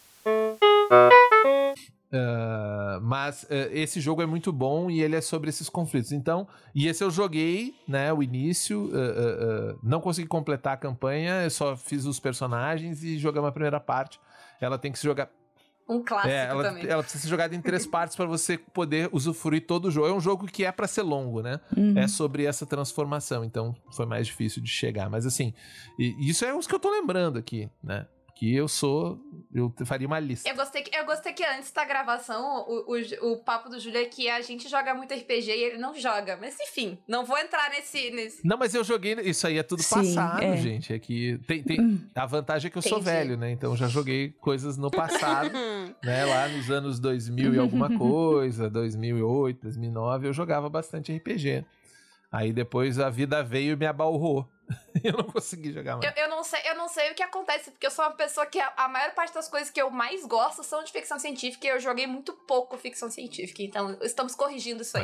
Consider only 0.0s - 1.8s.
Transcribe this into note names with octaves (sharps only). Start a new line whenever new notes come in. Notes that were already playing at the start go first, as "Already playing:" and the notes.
A3
G#4
B2
B4
A4
C#4